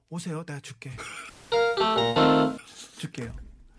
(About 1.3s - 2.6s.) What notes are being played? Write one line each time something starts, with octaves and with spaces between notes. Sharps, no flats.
A#4 F5
A3 G4
A#2 A#5
D#3 A3 C4 F4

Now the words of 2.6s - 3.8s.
줄게요.